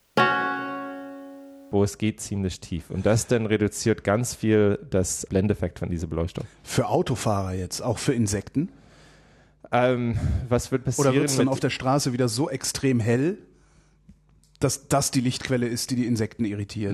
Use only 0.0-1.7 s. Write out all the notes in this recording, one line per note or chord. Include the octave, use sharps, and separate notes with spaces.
C#4 F#4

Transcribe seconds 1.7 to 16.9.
wo es geht, ziemlich tief. Und das dann reduziert ganz viel das Blendeffekt von dieser Beleuchtung. Für Autofahrer jetzt, auch für Insekten? Ähm, was wird passieren? Oder wird es dann auf der Straße wieder so extrem hell, dass das die Lichtquelle ist, die die Insekten irritiert.